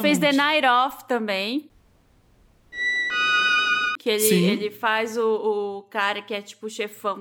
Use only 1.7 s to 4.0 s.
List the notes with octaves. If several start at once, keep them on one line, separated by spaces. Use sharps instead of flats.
B6
D#6 F#6